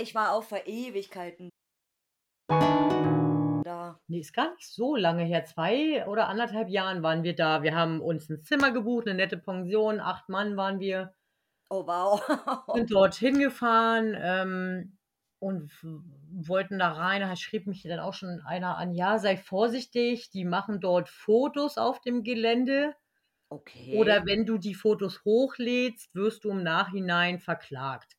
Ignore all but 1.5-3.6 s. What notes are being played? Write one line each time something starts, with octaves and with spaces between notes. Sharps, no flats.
D#3 B4 G#5 C#6
D4 E5
D4 F#4
A#2